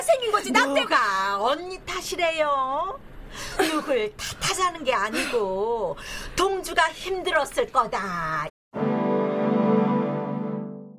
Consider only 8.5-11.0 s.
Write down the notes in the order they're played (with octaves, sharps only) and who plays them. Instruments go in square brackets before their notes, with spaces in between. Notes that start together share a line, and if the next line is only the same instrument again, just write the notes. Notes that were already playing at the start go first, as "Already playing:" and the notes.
[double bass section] D3 E3 G3 A3 B3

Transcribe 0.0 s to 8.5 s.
생긴 거지 나 누가? 언니 탓이래요? 누굴 탓하자는 게 아니고 동주가 힘들었을 거다.